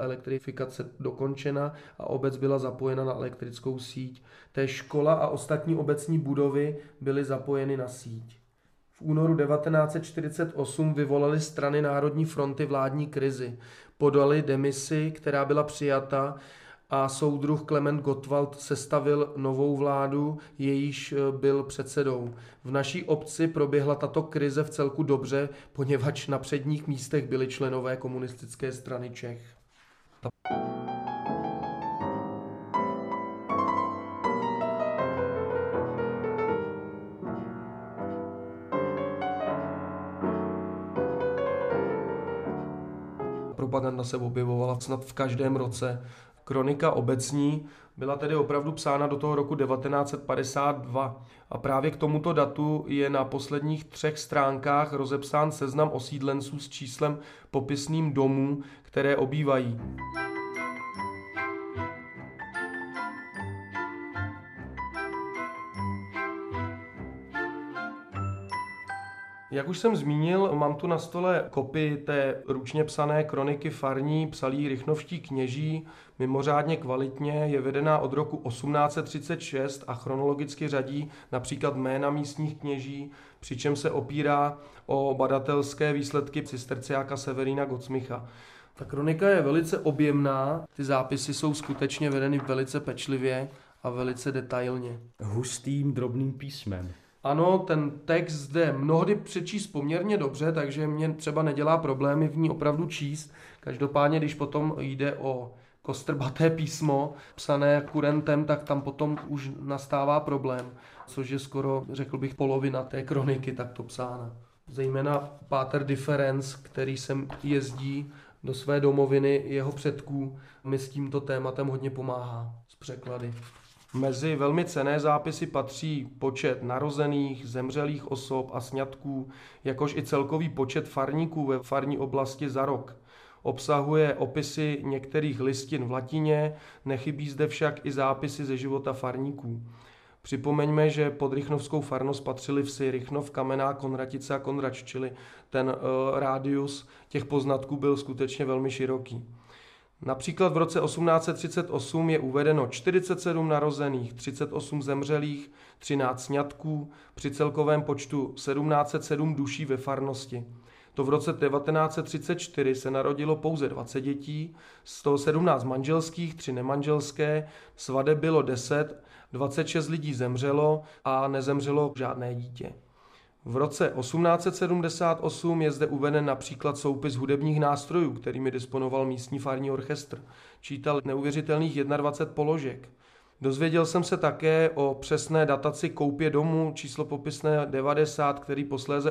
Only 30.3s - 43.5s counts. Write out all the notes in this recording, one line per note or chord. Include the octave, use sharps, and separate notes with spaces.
F#5
C2 B2 F#3 A3 G5
G5
G#5
E1 D#2 C#3 E3 A3 G#5
G5
G#5
A5
A1 G#2 D#3 G3 C4 A#5
A1 A2 E3 G3 C4 B5
B5
G2 E3 A3 C4 C#6
C6
B5
C6
B1 B2 G3 A#3 B5
A#5
E5
D#5
F#1 F2 C3 C5
B4
A4
B4
A#4
E1 E2 B2 G#3 B4
A#4
A4
A4
G#2 D#3 G3 A#4
C2 A#2 F#3
G2 E3 G3 B3 D4
F#2 D3 G3 C5
C#5
F#5
D#5
F#1 F#2 D3 E5
F#2 D#3 F#3 A3
F1 E2 C#3 F#3 B4
B4
C#5
C5
B4
F1 F2 C#3 E3 G3 A#4
A4
A#4
A#4
D2 D3 F#3
C2 C3 F3 G#4